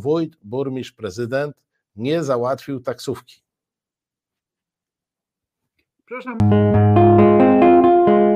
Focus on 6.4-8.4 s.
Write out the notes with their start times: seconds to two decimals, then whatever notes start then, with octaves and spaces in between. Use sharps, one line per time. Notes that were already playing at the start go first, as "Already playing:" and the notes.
Already playing: G#2
6.52 G#3
6.74 G#2
6.96 F4
7.18 G#3
7.40 C4
7.62 F4
7.84 F4
8.07 G#3